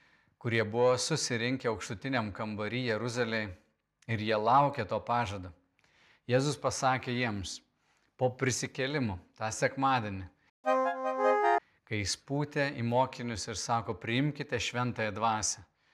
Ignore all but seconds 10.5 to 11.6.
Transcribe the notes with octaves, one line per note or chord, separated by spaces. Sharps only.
C4 D#5 G5
F5 G#5
C4
D#5 G5
G#4
C5 D#5
F4 G5 A#5